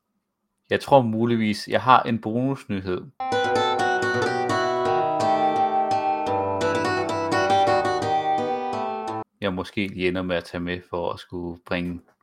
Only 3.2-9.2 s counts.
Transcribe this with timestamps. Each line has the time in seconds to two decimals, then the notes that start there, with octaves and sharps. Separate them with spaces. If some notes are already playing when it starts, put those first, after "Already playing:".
Already playing: C4
3.32 B4
3.44 B2
3.55 A4
3.79 F#3 F#4
4.02 F#4
4.14 B2
4.22 A4
4.26 G4
4.49 E4 F#4
4.85 D#3
5.20 A3 G4
5.56 D#3
5.91 A3
6.26 G2
6.61 E3 E4
6.75 E4
6.85 F#4
6.97 G2
7.09 E4
7.32 G3 F#4
7.50 G4
7.67 D#2 F#4
7.85 F#4
8.02 D#3 G4
8.38 B3
8.73 A3
9.08 A2